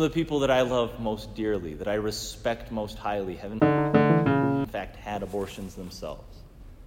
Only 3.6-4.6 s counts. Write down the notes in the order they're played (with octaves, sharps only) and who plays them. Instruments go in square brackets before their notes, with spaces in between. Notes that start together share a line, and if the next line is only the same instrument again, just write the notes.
[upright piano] D3 [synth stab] D#4
[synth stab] D#4
[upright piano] D3 [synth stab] A3
[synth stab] E3
[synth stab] A#2 [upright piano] C#3
[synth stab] A#2